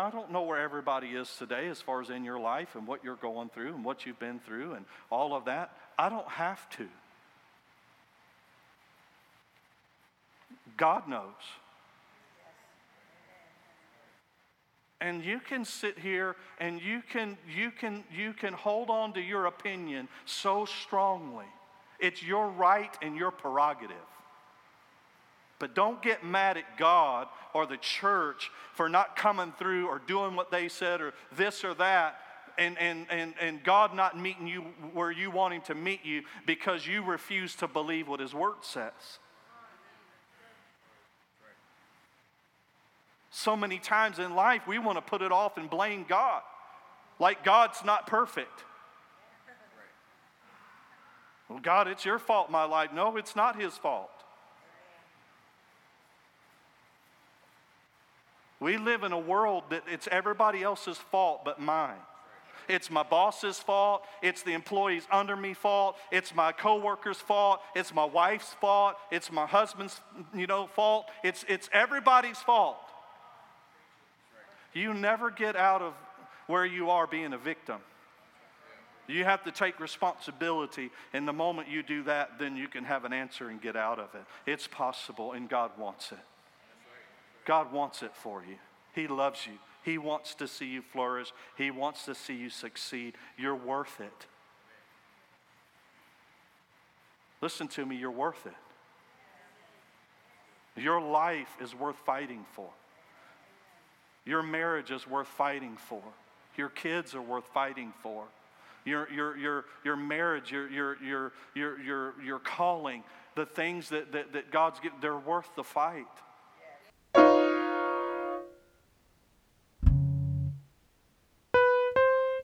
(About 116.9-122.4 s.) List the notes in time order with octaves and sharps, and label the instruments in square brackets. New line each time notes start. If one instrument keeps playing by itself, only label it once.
[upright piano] D#4 F4 B4 C#5
[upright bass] F2 C#3
[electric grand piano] B4
C5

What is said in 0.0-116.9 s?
I don't know where everybody is today as far as in your life and what you're going through and what you've been through and all of that. I don't have to. God knows. And you can sit here and you can, you can, you can hold on to your opinion so strongly it's your right and your prerogative. But don't get mad at God or the church for not coming through or doing what they said or this or that. And, and, and, and God not meeting you where you want Him to meet you because you refuse to believe what His Word says. So many times in life, we want to put it off and blame God. Like God's not perfect. Well, God, it's your fault, my life. No, it's not His fault. We live in a world that it's everybody else's fault but mine. It's my boss's fault. It's the employees under me fault. It's my coworker's fault. It's my wife's fault. It's my husband's, you know, fault. It's, it's everybody's fault. You never get out of where you are being a victim. You have to take responsibility. And the moment you do that, then you can have an answer and get out of it. It's possible, and God wants it. God wants it for you. He loves you. He wants to see you flourish. He wants to see you succeed. You're worth it. Listen to me, you're worth it. Your life is worth fighting for. Your marriage is worth fighting for. Your kids are worth fighting for your, your, your, your marriage, your, your, your, your, your, your calling, the things that, that, that God's given, they're worth the fight.